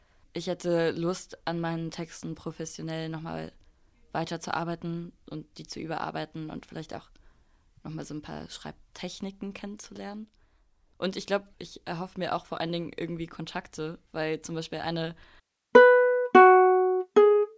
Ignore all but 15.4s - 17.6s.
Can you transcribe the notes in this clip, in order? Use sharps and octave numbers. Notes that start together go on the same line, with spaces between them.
B4
F#4
G#4